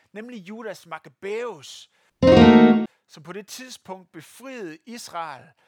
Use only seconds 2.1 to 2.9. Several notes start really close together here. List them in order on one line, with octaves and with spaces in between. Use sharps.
C4 D#4 F#4 A#3 A3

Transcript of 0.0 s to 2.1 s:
nemlig Judas Maccabeus,